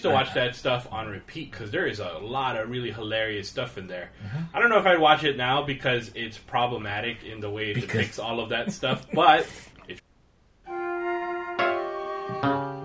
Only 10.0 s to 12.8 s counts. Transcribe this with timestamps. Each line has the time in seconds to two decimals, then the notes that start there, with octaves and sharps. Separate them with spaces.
10.66 F4 G5
10.98 A#5
11.59 F4 G4 C#5 D#5 E5 C#6
12.43 C#3